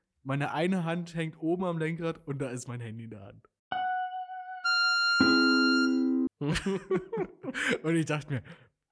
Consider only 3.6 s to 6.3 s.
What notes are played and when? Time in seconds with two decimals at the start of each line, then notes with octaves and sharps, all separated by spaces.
3.72 F#5
4.65 F6
5.21 C4 E4 G#4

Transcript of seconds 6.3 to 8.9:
Und ich dachte mir,